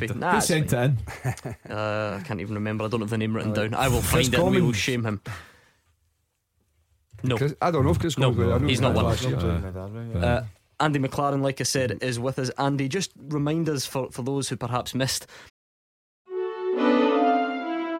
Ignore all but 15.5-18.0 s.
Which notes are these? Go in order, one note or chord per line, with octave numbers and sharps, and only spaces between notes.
F#4 A4
B3 C#4 D4 A4 B4 D#5
C4 F5
E4